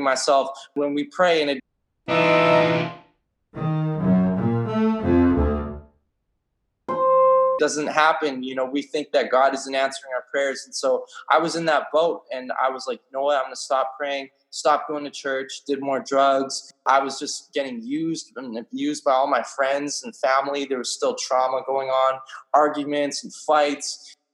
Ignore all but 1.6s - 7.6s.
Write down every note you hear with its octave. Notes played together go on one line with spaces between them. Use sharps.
E3 D4 D#4 F4 D#5 E5
D#3
F#2
A#2
A3
F2
D2
C5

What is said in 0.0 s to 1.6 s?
myself, when we pray and it